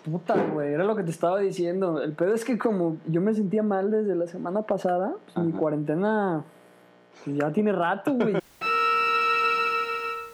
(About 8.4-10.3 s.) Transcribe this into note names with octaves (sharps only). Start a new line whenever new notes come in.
A#4 E6